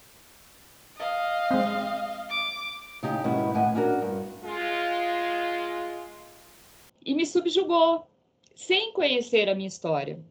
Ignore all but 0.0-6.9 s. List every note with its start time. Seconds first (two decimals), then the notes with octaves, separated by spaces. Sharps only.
0.96 D#5 F5
1.51 G#3 C4
2.29 D6
3.03 C#3 D#4 G4
3.24 D#2 G#2 B2 B3 C#4 E4
3.54 A2 D#3 F#5 G#5
3.75 C#4 D4 F#4 A#4
4.02 G2
4.45 G#3 F4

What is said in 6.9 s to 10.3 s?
e me subjugou sem conhecer a minha história.